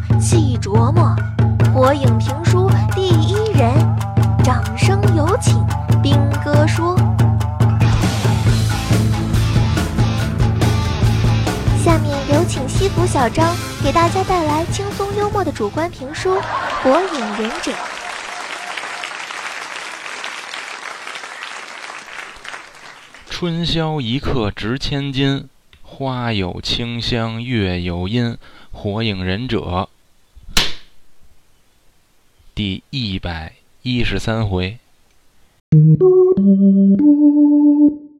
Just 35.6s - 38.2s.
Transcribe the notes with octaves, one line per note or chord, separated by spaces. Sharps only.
D#3
F#4
G3
D4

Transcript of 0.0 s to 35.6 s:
细琢磨。火影评书第一人，掌声有请兵哥说。下面有请西服小张给大家带来轻松幽默的主观评书《火影忍者》。春宵一刻值千金，花有清香月有阴。火影忍者第一百一十三回。